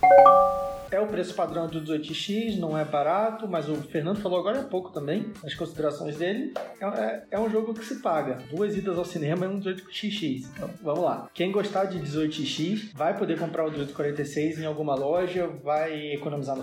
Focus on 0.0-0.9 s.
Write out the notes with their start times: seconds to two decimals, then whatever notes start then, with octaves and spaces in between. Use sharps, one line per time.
0.03 F#5
0.11 C#5
0.18 G5
0.26 D6